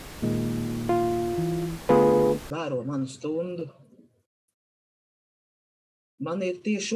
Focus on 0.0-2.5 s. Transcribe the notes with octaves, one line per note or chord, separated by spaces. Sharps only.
A#2 D#3 G#3
F4
E3
D3 A3 B3 F4 G#4 B4